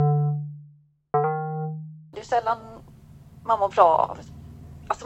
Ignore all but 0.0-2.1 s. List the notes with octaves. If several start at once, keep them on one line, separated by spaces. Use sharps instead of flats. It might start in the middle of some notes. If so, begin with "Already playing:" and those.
Already playing: D3
D3
D#3